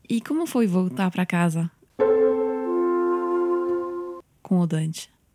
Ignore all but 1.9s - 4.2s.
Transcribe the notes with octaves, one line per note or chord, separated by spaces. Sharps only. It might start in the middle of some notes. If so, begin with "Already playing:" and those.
C4 A4 C5
F4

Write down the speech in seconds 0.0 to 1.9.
E como foi voltar pra casa